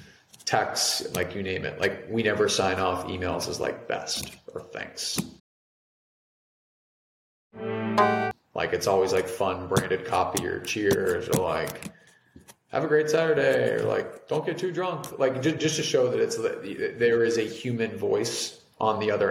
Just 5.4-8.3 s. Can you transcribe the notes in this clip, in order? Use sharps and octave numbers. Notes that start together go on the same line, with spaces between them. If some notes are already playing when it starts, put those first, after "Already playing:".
A2 G3 A3
G#3 G4 F#5